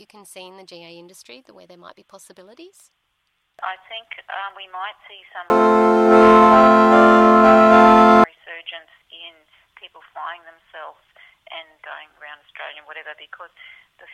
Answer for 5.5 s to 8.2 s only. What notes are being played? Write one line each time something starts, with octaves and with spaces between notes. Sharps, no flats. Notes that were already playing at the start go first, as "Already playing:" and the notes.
Already playing: A3 C4 F4 A4 C5
A4 C5
F5
E5 G5
D5 F5
E5 G5
F5 A5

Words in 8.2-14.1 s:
resurgence in people flying themselves and going around Australia and whatever because the